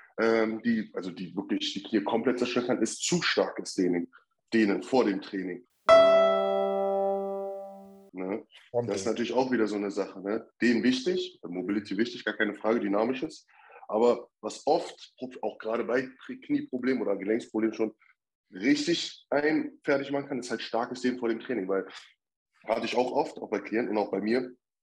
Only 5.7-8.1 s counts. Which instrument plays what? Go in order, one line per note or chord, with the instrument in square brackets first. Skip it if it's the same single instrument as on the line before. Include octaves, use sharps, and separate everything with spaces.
[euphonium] G3 [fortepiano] E5